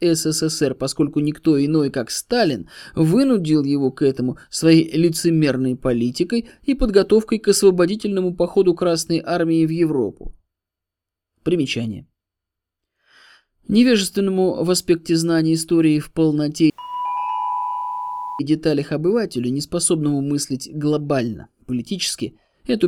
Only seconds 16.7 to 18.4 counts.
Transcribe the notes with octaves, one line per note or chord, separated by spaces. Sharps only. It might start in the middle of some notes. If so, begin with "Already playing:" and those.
B5
B5
G#5
A5
B5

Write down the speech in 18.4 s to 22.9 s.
и деталях обывателю, неспособному мыслить глобально, политически, это